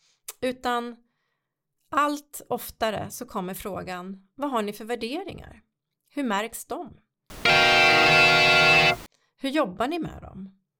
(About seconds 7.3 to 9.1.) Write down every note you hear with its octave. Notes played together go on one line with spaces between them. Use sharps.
B2 A#4 F5 G5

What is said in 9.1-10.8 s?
Hur jobbar ni med dem?